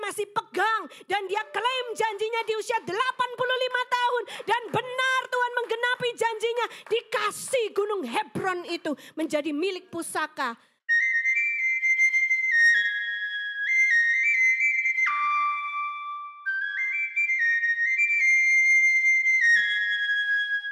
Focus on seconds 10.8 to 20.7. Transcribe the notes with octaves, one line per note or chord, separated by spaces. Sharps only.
A#6
C7
A#6
C7
D7
C7
C7
C7
C7
C7
A#6
G#6
C7
A#6
C7
D7
C7
D7
C7
C7
C7
D6
G6
G#6
C7
D7
D7
C7
A#6
A#6
C7
D7
D7
C7
C7
A#6
G#6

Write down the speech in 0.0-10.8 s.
masih pegang. Dan dia klaim janjinya di usia 85 tahun. Dan benar Tuhan menggenapi janjinya. Dikasih gunung Hebron itu menjadi milik pusaka.